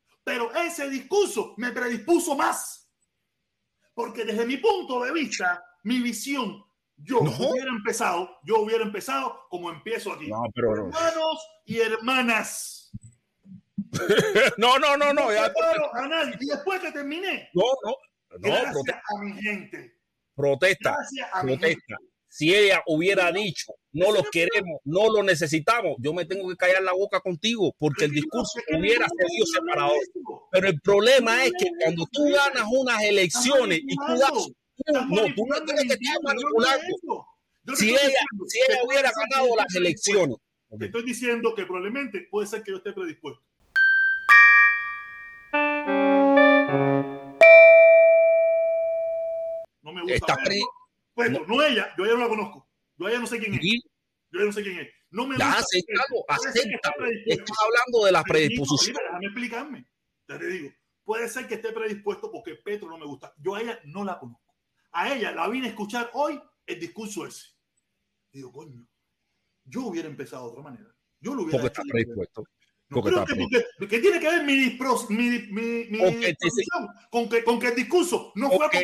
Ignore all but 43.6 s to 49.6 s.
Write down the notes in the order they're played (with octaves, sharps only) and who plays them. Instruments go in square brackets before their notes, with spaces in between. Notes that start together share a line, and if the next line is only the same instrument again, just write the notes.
[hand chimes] G6
D6 G#6 A#6 D7
[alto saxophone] D4
[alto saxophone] G3 [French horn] C#4
[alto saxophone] D5
[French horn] C#3 [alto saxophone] F#3
[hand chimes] E5 D7